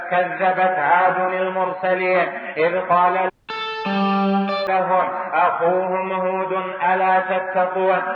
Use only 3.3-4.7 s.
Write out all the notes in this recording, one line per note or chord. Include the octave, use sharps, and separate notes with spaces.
A4
G3
D5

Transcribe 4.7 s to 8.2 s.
لهم أخوهم هود ألا تتقون؟